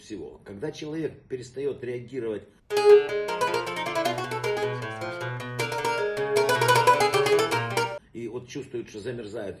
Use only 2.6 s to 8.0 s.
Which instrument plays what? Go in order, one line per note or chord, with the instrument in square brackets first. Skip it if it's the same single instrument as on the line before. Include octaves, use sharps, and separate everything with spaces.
[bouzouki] G#3
G#4
D3
G#3
F3 A#4
B4
F3
A#4
F3 A4
D#4
D3 F4
E4
B2 F4
F#4
B2
A4
G#3 A#4
G#4
B2
A2
F3
B2
B2
D3 A#4
A#4
D3
A#4
G#3
C#3
A3 A#4
B4
B2
A#4
B4
D3 A#4
B4
D3
G#4
C#3 G4
G#4
E3
A4
A#2 A#4
G3
A#4